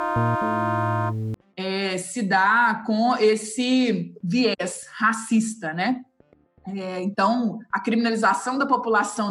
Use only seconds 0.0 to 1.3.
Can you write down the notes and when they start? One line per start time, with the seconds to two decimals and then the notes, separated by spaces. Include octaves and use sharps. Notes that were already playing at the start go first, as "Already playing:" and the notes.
Already playing: D#4 F4
0.16 A#2
0.41 A2